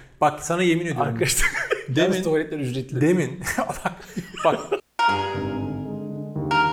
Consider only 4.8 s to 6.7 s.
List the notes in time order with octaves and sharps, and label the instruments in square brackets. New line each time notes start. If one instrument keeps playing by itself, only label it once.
[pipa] A#4
[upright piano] G2 [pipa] G#4
[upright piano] G#1
D3
G#3
D3
D#2
[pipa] A#4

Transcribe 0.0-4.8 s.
Bak sana yemin ediyorum. Arkadaşlar Demin- demin tuvaletler ücretli. Demin bak, bak